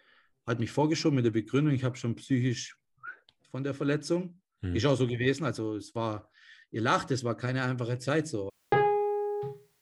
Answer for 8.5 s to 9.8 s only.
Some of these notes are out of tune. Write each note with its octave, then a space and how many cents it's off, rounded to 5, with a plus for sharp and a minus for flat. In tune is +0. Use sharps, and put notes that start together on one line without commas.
G#4 -10